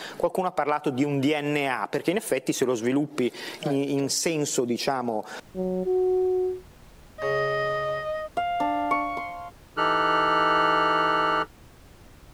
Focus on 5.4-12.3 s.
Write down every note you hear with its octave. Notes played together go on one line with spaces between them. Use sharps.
F#3
F#4
C#3 D#5
F5
D4
C#6
C6
E3 D#4 G4 A4 F6 F#6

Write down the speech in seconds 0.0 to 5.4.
Qualcuno ha parlato di un DNA, perché in effetti se lo sviluppi in, in senso diciamo